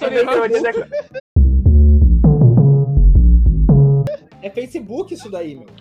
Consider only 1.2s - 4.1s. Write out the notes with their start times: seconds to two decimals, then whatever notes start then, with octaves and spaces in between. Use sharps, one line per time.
1.36 C2
1.66 D2
2.02 A#1
2.24 D3
2.41 A#2
2.57 C#3
2.97 F#1
3.15 A#1
3.46 G#1
3.69 C#3